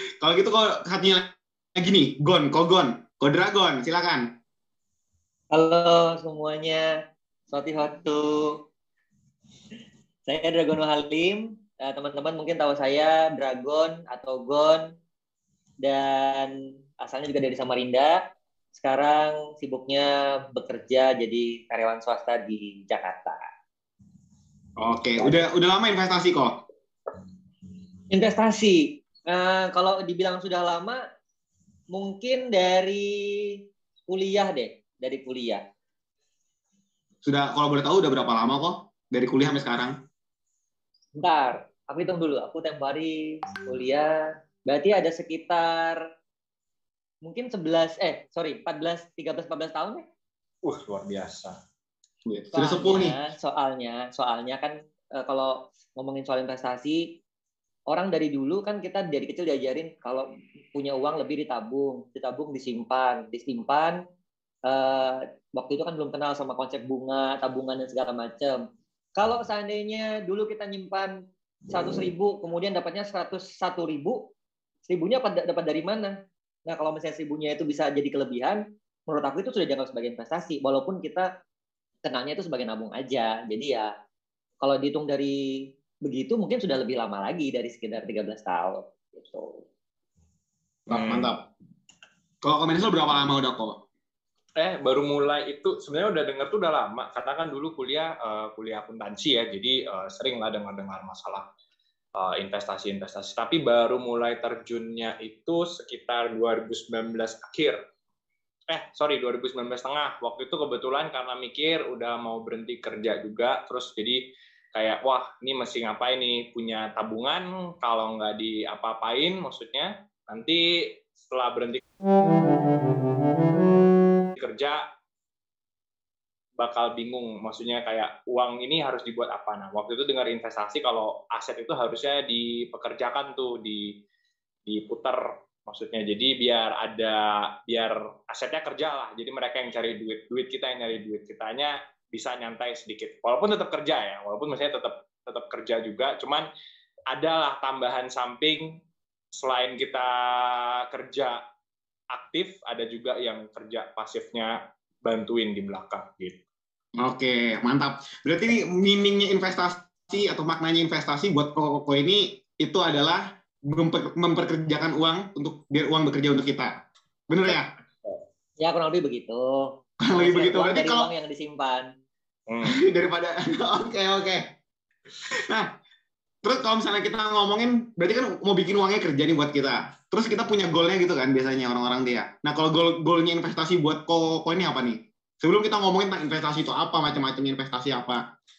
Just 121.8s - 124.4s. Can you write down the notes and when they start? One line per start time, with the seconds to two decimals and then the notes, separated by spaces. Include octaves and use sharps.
122.02 G3
122.21 E3
122.40 D3
122.58 D3
122.77 C3
122.95 C3
123.14 D3
123.33 E3
123.52 F#3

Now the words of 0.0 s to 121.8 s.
kalau gitu kok hatinya lagi nih, Gon, kok Gon, kok Dragon, silakan. Halo semuanya, suatu waktu. Saya Dragon Halim, eh, teman-teman mungkin tahu saya Dragon atau Gon, dan asalnya juga dari Samarinda sekarang sibuknya bekerja jadi karyawan swasta di Jakarta. Oke, udah udah lama investasi kok? Investasi, uh, kalau dibilang sudah lama, mungkin dari kuliah deh, dari kuliah. Sudah, kalau boleh tahu udah berapa lama kok dari kuliah sampai sekarang? Bentar, aku hitung dulu. Aku tempo hari kuliah, berarti ada sekitar mungkin 11 eh sorry 14 13 14 tahun ya. Uh luar biasa. Sudah sepuh nih. Soalnya soalnya kan e, kalau ngomongin soal investasi orang dari dulu kan kita dari kecil diajarin kalau punya uang lebih ditabung, ditabung disimpan, disimpan e, waktu itu kan belum kenal sama konsep bunga, tabungan dan segala macam. Kalau seandainya dulu kita nyimpan 100 ribu, kemudian dapatnya 101 ribu, seribunya dapat dari mana? Nah, kalau misalnya seribunya itu bisa jadi kelebihan, menurut aku itu sudah dianggap sebagai investasi, walaupun kita kenalnya itu sebagai nabung aja. Jadi ya, kalau dihitung dari begitu, mungkin sudah lebih lama lagi dari sekitar 13 tahun. Gitu. Mantap, hmm. mantap. Kalau komentar berapa lama udah kok? Eh, baru mulai itu sebenarnya udah denger tuh udah lama. Karena kan dulu kuliah uh, kuliah akuntansi ya, jadi uh, sering lah dengar-dengar masalah investasi-investasi. Tapi baru mulai terjunnya itu sekitar 2019 akhir. Eh, sorry, 2019 tengah. Waktu itu kebetulan karena mikir udah mau berhenti kerja juga, terus jadi kayak, wah, ini mesti ngapain nih, punya tabungan, kalau nggak diapa-apain, maksudnya, nanti setelah berhenti